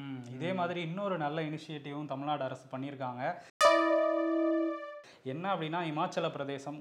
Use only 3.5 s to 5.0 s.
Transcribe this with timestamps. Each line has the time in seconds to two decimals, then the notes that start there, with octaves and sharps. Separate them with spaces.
3.61 E4 D5 D#5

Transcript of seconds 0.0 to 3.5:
இதே மாதிரி இன்னொரு நல்ல இனிஷியேட்டிவும் தமிழ்நாடு அரசு பண்ணியிருக்காங்க.